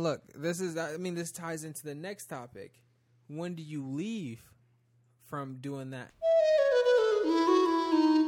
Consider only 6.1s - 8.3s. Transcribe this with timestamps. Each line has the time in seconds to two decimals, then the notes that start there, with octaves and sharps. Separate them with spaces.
6.22 E5
6.40 D#5
6.58 C#5
6.72 B4
6.85 B4
6.98 A4
7.12 G#4
7.24 D#4
7.29 E4
7.48 F#4
7.66 E4
7.92 D#4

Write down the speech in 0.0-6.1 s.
look, this is I mean this ties into the next topic. When do you leave from doing that